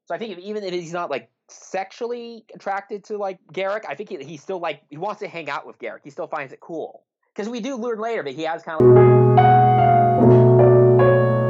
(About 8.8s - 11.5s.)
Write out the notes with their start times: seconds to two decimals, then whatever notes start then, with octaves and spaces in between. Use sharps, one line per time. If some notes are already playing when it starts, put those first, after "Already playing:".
Already playing: B2 G#3 F#4
8.96 G#4
9.37 F#5
9.78 F5
10.18 B2 F#3 A3
10.59 D5
10.99 C#5